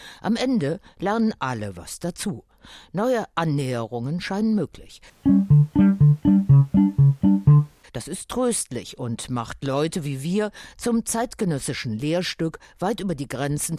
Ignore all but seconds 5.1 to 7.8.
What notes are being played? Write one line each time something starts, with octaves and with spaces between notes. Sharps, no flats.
G3 C#4
D3
G3 D4
D3
G3 D4
C#3
G3 D4
C#3
G3 D4
D3